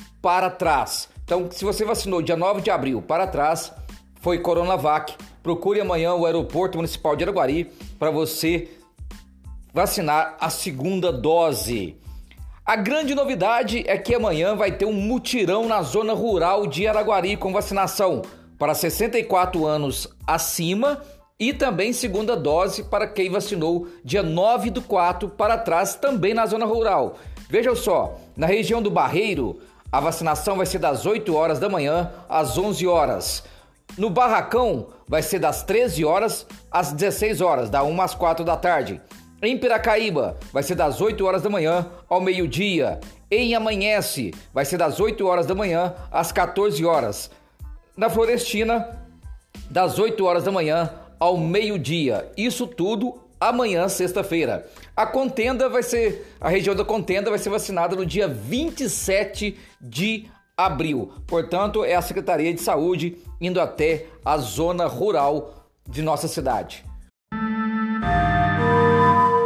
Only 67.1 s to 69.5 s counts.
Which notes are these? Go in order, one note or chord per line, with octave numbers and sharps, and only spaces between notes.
G#3 A3
A#1 E2 G2 D#3 F5 A5
F#3 A#3 B5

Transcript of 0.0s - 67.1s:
para trás. Então, se você vacinou dia 9 de abril para trás, foi Coronavac. Procure amanhã o Aeroporto Municipal de Araguari para você vacinar a segunda dose. A grande novidade é que amanhã vai ter um mutirão na zona rural de Araguari com vacinação para 64 anos acima e também segunda dose para quem vacinou dia 9 do 4 para trás também na zona rural. Veja só, na região do Barreiro, a vacinação vai ser das 8 horas da manhã às 11 horas. No Barracão vai ser das 13 horas às 16 horas, da 1 às 4 da tarde. Em Piracaíba, vai ser das 8 horas da manhã ao meio-dia. Em Amanhece, vai ser das 8 horas da manhã às 14 horas. Na Florestina, das 8 horas da manhã ao meio-dia. Isso tudo amanhã, sexta-feira. A contenda vai ser, a região da contenda vai ser vacinada no dia 27 de abril. Portanto, é a Secretaria de Saúde indo até a zona rural de nossa cidade.